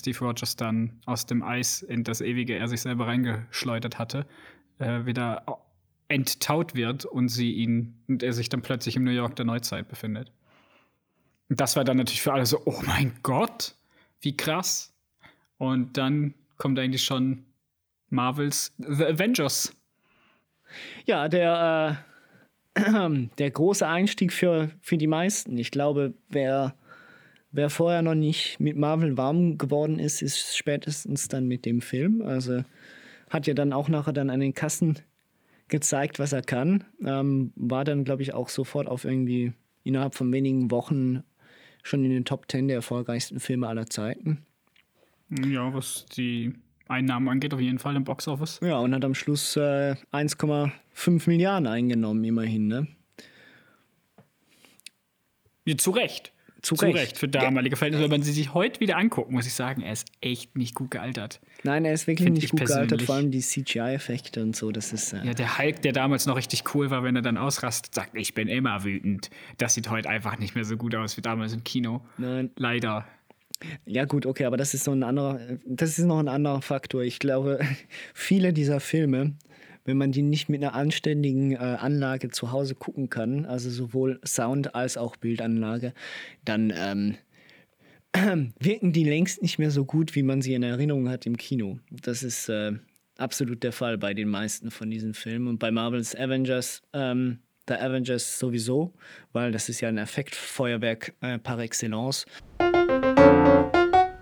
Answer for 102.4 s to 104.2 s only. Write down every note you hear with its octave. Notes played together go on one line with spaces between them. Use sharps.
F4
F4
C4
C4
F2 D3 C#4
C#4
F4
F#4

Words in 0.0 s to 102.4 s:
Steve Rogers dann aus dem Eis in das ewige er sich selber reingeschleudert hatte, äh, wieder au- enttaut wird und sie ihn und er sich dann plötzlich im New York der Neuzeit befindet. Und das war dann natürlich für alle so, oh mein Gott, wie krass. Und dann kommt eigentlich schon Marvels The Avengers. Ja, der, äh, der große Einstieg für, für die meisten. Ich glaube, wer, wer vorher noch nicht mit Marvel warm geworden ist, ist spätestens dann mit dem Film. Also hat ja dann auch nachher dann an den Kassen gezeigt, was er kann. Ähm, war dann, glaube ich, auch sofort auf irgendwie innerhalb von wenigen Wochen schon in den Top 10 der erfolgreichsten Filme aller Zeiten. Ja, was die Einnahmen angeht, auf jeden Fall im Boxoffice. Ja, und hat am Schluss äh, 1,5 Milliarden eingenommen, immerhin. Ne? Ja, zu Recht. Zu Zu Recht. Recht für damalige Verhältnisse. Wenn man sie sich heute wieder anguckt, muss ich sagen, er ist echt nicht gut gealtert. Nein, er ist wirklich Find nicht ich gut gealtert, persönlich. vor allem die CGI-Effekte und so. Das ist. Äh, Ja, der Hulk, der damals noch richtig cool war, wenn er dann ausrastet, sagt, ich bin immer wütend. Das sieht heute einfach nicht mehr so gut aus wie damals im Kino. Nein. Leider. Ja, gut, okay, aber das ist so ein anderer, das ist noch ein anderer Faktor. Ich glaube, viele dieser Filme, wenn man die nicht mit einer anständigen äh, Anlage zu Hause gucken kann, also sowohl Sound als auch Bildanlage, dann ähm, wirken die längst nicht mehr so gut, wie man sie in Erinnerung hat im Kino. Das ist äh, absolut der Fall bei den meisten von diesen Filmen. Und bei Marvels Avengers, ähm, The Avengers sowieso, weil das ist ja ein Effektfeuerwerk äh, par excellence,